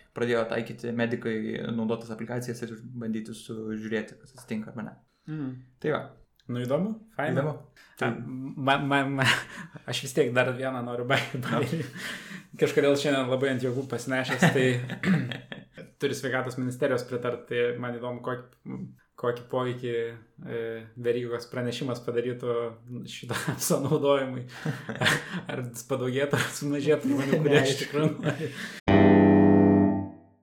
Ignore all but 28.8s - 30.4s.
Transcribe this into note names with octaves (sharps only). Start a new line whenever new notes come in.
E2 G2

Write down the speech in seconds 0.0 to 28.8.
pradėjo taikyti medikai naudotas aplikacijas ir bandyti sužiūrėti, kas atsitinka ar ne. Mm. Tai va. Nu įdomu, faina. Įdomu. Tai, man, man, man, aš vis tiek dar vieną noriu baigti. Kažkodėl šiandien labai ant jėgų pasinešęs, tai turi sveikatos ministerijos pritarti, tai man įdomu, kokį, kokį poveikį e, verygos pranešimas padarytų šitą apso naudojimui. Ar padaugėtų, ar sumažėtų žmonių, kurie iš tikrųjų nori.